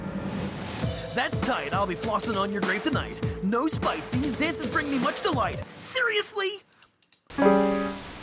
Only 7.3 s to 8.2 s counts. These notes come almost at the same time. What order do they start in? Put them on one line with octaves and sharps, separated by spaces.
C#4 G3 G#4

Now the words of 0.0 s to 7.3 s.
That's tight, I'll be flossing on your grave tonight. No spite, these dances bring me much delight. Seriously? I